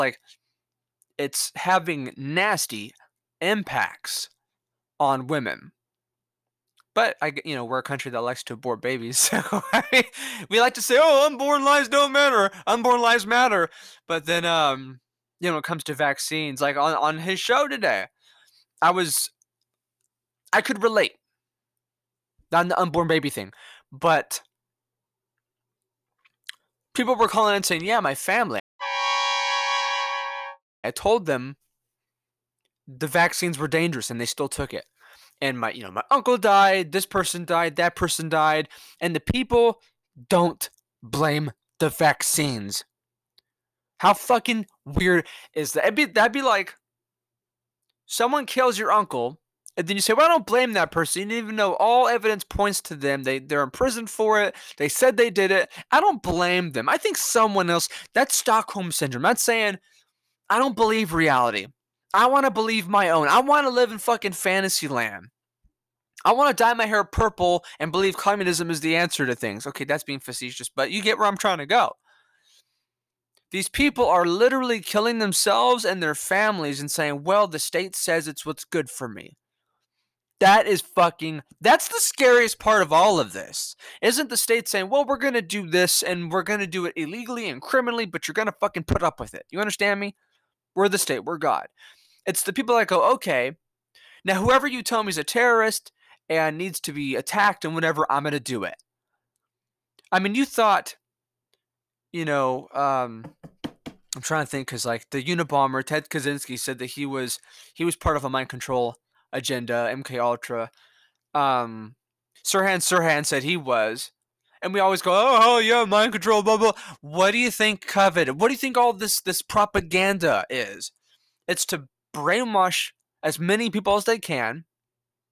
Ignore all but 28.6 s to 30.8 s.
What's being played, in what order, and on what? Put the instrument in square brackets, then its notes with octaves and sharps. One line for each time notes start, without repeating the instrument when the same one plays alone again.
[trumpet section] C#5 G5 G#5 A#5 B5 C#6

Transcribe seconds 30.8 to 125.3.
I told them the vaccines were dangerous, and they still took it." And my you know my uncle died this person died that person died and the people don't blame the vaccines. How fucking weird is that? That'd be, that'd be like someone kills your uncle and then you say well i don't blame that person you didn't even though all evidence points to them they, they're in prison for it they said they did it i don't blame them. I think someone else that's stockholm syndrome. That's saying i don't believe reality I want to believe my own. I want to live in fucking fantasy land. I want to dye my hair purple and believe communism is the answer to things. Okay, that's being facetious, but you get where I'm trying to go. These people are literally killing themselves and their families and saying, well, the state says it's what's good for me. That is fucking. That's the scariest part of all of this. Isn't the state saying, well, we're going to do this and we're going to do it illegally and criminally, but you're going to fucking put up with it? You understand me? We're the state, we're God. It's the people that go, okay, now whoever you tell me is a terrorist and needs to be attacked and whatever, I'm going to do it. I mean, you thought, you know, um, I'm trying to think because like the Unabomber Ted Kaczynski said that he was he was part of a mind control agenda, MK Ultra. Um, Sirhan Sirhan said he was, and we always go, oh, oh yeah, mind control, blah blah. What do you think COVID? What do you think all this this propaganda is? It's to brainwash as many people as they can.